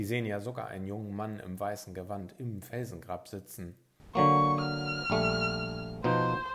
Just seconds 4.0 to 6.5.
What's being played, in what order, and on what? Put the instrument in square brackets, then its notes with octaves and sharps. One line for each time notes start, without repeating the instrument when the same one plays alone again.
[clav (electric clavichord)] D3 F#3 A#3 [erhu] C#6
[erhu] F6
[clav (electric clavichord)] A#1 G3 A3
[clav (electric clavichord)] B2 F3 D#4 [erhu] C5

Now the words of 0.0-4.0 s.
sehen ja sogar einen jungen Mann im weißen Gewand im Felsengrab sitzen.